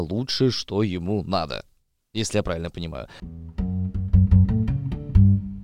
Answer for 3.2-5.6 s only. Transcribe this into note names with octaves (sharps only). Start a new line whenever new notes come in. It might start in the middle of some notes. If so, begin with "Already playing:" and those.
E2
F#2
F#2
F#2
F#2
A2
C#3
D3
G2